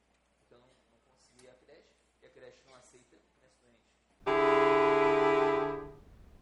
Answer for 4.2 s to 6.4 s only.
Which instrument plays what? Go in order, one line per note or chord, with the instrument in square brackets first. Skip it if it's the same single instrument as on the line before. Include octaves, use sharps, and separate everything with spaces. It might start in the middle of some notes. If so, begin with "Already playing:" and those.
[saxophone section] D3 E4 G4 G#4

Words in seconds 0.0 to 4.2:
porque eu não, não conseguia ir à creche, e a creche não aceita criança doente.